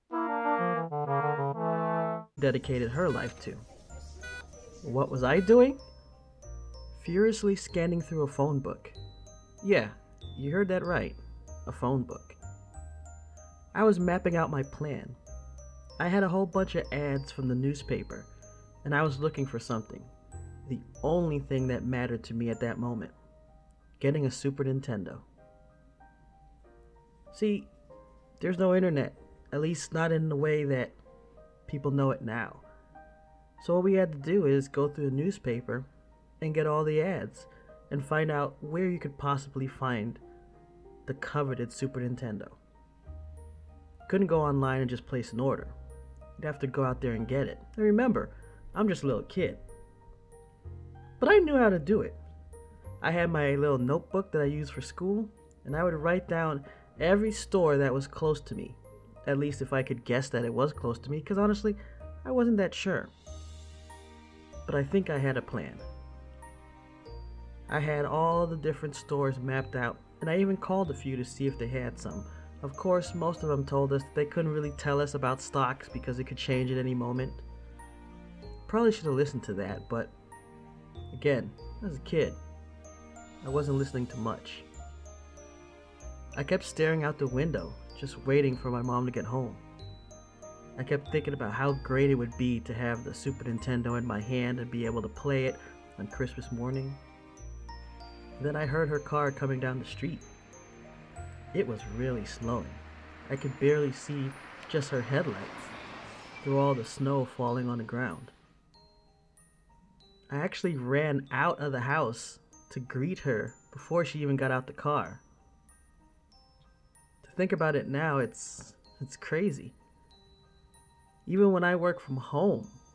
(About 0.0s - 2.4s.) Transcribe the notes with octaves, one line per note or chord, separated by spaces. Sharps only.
A#3 E4
D4
D4
F3
E3
D3
C#3 A#3
D3
C#3
E3 A3